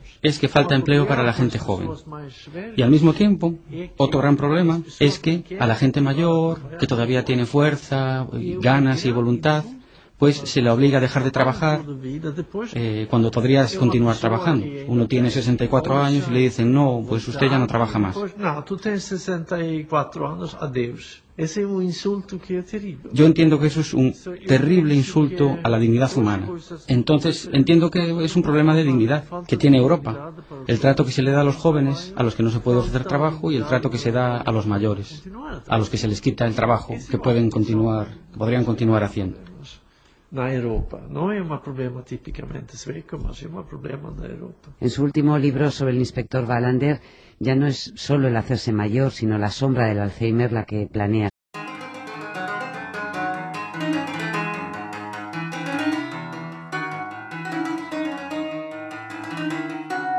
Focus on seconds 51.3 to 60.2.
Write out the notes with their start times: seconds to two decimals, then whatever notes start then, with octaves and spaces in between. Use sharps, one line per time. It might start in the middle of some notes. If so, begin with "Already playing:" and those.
51.54 D#3 G#3
51.67 C4
51.75 G#2
51.81 C4
51.94 G#2 C4
52.07 A3
52.14 D#3
52.21 G#3
52.34 C3 F#3
52.48 G#3
52.54 E2
52.60 C4
52.73 F#2 A3
52.94 F#2 G#3
53.13 D#3 F#3
53.34 E2
53.54 G#2 G#3
53.74 E3
53.80 D#4
53.93 G#2 C#4
54.07 C4
54.13 E3
54.19 A3
54.33 E3 G#3
54.54 F#2
54.73 G#2
54.93 G#2
55.13 G#2
55.33 E3
55.52 E3 C4
55.66 C#4
55.72 A2
55.79 D#4
55.92 C3 E4
56.11 E2
56.32 E3
56.52 E2
56.72 D#3 F#4
56.91 G#2
57.11 A2
57.31 E3
57.45 F#4
57.51 C#3 E4
57.65 E4
57.71 F#2
57.78 E4
57.91 F#2 D#4
58.05 C#4
58.11 F#2
58.17 C#4
58.30 D#3 D#4
58.51 D#3
58.71 A2
58.91 A2
59.10 G#2 E4
59.24 E4
59.30 E3
59.37 D#4
59.50 D#3 E4
59.69 D#3
59.90 C#3 F#4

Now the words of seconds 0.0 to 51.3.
es que falta empleo para la gente joven. Y al mismo tiempo, otro gran problema es que a la gente mayor, que todavía tiene fuerza, ganas y voluntad, pues se le obliga a dejar de trabajar eh, cuando podrías continuar trabajando. Uno tiene 64 años y le dicen, no, pues usted ya no trabaja más. No, tú tienes 64 años, adiós. Ese es un insulto que es terrible. Yo entiendo que eso es un terrible insulto a la dignidad humana. Entonces, entiendo que es un problema de dignidad que tiene Europa. El trato que se le da a los jóvenes, a los que no se puede ofrecer trabajo, y el trato que se da a los mayores, a los que se les quita el trabajo, que pueden continuar, podrían continuar haciendo. Na Europa. No es un problema típicamente sueco, mas es un problema en Europa. En su último libro sobre el inspector Wallander, ya no es solo el hacerse mayor, sino la sombra del Alzheimer la que planea